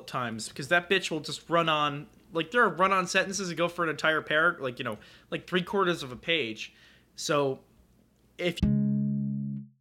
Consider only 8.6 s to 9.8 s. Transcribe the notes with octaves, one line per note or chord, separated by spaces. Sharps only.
C#3 G#3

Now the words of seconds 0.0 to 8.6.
at times because that bitch will just run on like there are run on sentences that go for an entire paragraph like you know like three quarters of a page. So if